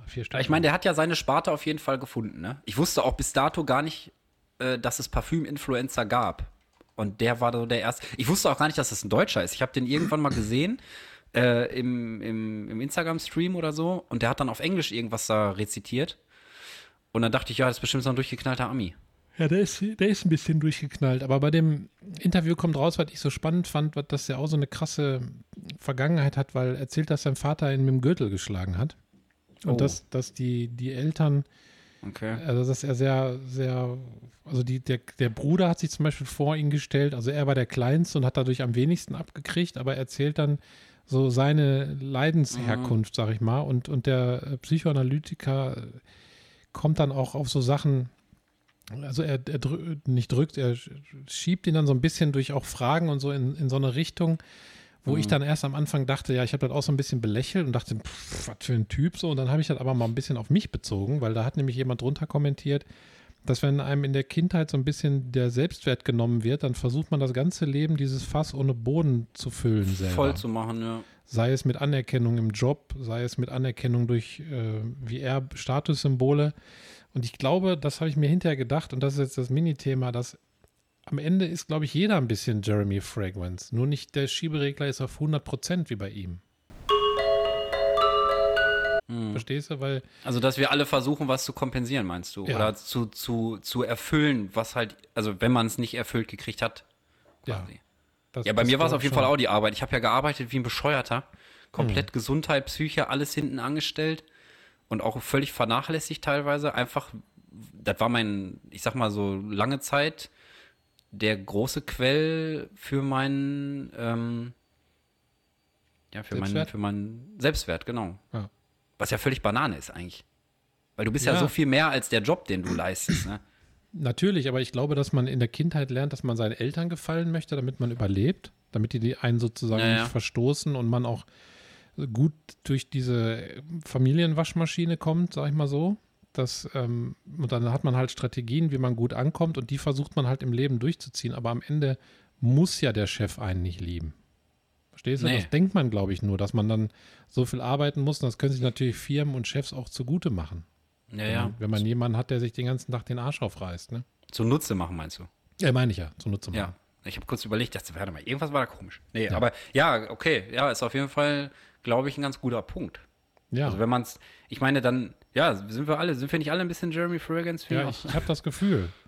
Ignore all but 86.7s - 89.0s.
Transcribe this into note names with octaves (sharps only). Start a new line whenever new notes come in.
G#4 C#6
C#5 E5
G#4
C#5 E5
D6
G#4 E6
C#5 E5
G#4 F#6
E5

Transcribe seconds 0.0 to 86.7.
Vier. Ja, Ich meine, der hat ja seine Sparte auf jeden Fall gefunden. Ne? Ich wusste auch bis dato gar nicht, äh, dass es Parfüm-Influencer gab. Und der war so der erste. Ich wusste auch gar nicht, dass das ein Deutscher ist. Ich habe den irgendwann mal gesehen äh, im, im, im Instagram-Stream oder so. Und der hat dann auf Englisch irgendwas da rezitiert. Und dann dachte ich, ja, das ist bestimmt so ein durchgeknallter Ami. Ja, der ist, der ist ein bisschen durchgeknallt. Aber bei dem Interview kommt raus, was ich so spannend fand, dass er auch so eine krasse Vergangenheit hat, weil er erzählt, dass sein Vater ihn mit dem Gürtel geschlagen hat. Und Oh. dass, dass die, die Eltern Okay. Also, dass er sehr, sehr, also die, der, der Bruder hat sich zum Beispiel vor ihn gestellt, also er war der Kleinste und hat dadurch am wenigsten abgekriegt, aber er erzählt dann so seine Leidensherkunft, sag ich mal, und, und der Psychoanalytiker kommt dann auch auf so Sachen, also er, er drü nicht drückt, er schiebt ihn dann so ein bisschen durch auch Fragen und so in, in so eine Richtung, wo ich dann erst am Anfang dachte, ja, ich habe das auch so ein bisschen belächelt und dachte, pff, was für ein Typ so. Und dann habe ich das aber mal ein bisschen auf mich bezogen, weil da hat nämlich jemand drunter kommentiert, dass wenn einem in der Kindheit so ein bisschen der Selbstwert genommen wird, dann versucht man das ganze Leben dieses Fass ohne Boden zu füllen selber. Voll zu machen, ja. Sei es mit Anerkennung im Job, sei es mit Anerkennung durch, äh, wie er, Statussymbole. Und ich glaube, das habe ich mir hinterher gedacht, und das ist jetzt das Minithema, dass am Ende ist, glaube ich, jeder ein bisschen Jeremy Fragrance. Nur nicht der Schieberegler ist auf 100 Prozent wie bei ihm.